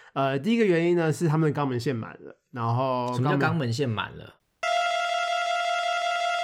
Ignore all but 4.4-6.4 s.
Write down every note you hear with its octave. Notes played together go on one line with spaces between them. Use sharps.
E5 F5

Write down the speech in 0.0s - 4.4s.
呃，第一个原因呢是他们的肛门腺满了，然后什么叫肛门腺满了？